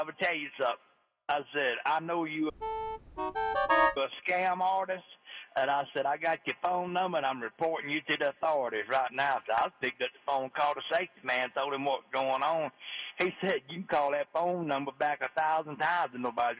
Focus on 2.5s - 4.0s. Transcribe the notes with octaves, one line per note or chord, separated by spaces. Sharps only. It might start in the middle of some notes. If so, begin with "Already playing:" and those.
A4
D#4 F#4
A4 G5
C#5 D5 G5
D#4 E4 C#5 D#5 A#5 C#6